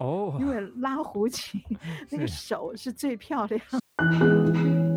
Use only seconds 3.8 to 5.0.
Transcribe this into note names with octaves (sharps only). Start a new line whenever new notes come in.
E3 F#6
G#3 B3 F#6
E3
C#4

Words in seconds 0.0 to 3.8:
哦，因为拉胡琴那个手是最漂亮的。